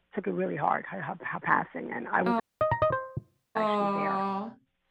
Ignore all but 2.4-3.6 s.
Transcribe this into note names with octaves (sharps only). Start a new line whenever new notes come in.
D#5
A#5
D#5
C5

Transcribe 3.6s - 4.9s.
actually there.